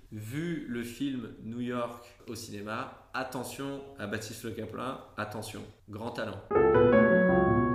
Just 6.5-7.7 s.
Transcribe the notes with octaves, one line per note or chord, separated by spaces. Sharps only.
G#4
C#2 A4
B2 B4
A3 C#5
F#3
C#2
B2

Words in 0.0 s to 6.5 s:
Vu le film New York au cinéma, attention à Baptiste Le Caplin, attention, grand talent.